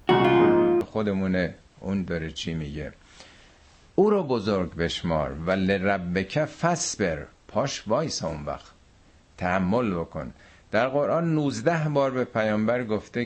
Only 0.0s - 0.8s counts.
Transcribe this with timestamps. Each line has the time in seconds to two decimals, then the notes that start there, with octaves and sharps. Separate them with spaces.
0.09 C2 A#2 G#3 C#4 F#4
0.24 F4
0.39 G#2 F3 A#3 D#4